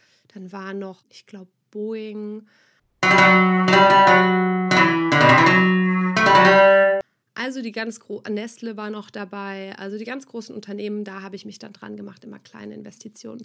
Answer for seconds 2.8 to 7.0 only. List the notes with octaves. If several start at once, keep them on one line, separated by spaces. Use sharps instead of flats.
F#3
G3
F#3
F#3
G3
G3
F#3
F#3
E3
D3
B2
C3
E3
F#3
A3
G3
F#3
G3